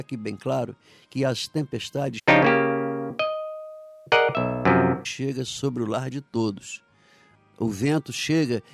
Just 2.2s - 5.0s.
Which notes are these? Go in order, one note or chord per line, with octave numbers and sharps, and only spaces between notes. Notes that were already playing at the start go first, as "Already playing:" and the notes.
C#3 F3 D4 D#4 F4 G4
C#3 A#3 G4
D#5
G#4 A#4 D5 D#5 F#5
B1 E5
F#2 C3 F3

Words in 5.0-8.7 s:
chegam sobre o lar de todos. O vento chega